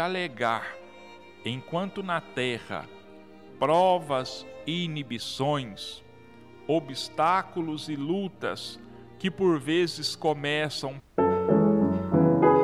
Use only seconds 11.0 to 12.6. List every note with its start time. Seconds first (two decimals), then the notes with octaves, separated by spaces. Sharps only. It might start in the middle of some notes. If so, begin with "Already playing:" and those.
11.18 F#2 A4
11.49 E3 G#3 C#4 A4
11.81 F#2
12.12 C#3 E3 B3
12.42 G#4 B4